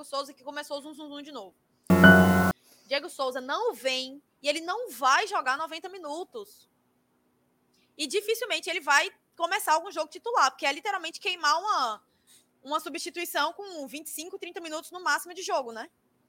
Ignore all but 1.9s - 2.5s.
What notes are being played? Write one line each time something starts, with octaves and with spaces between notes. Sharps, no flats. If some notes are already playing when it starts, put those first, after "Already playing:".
Already playing: F#2 F3
F#2 F#6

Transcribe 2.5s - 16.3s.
Diego Souza não vem e ele não vai jogar 90 minutos. E dificilmente ele vai começar algum jogo titular, porque é literalmente queimar uma, uma substituição com 25, 30 minutos no máximo de jogo, né?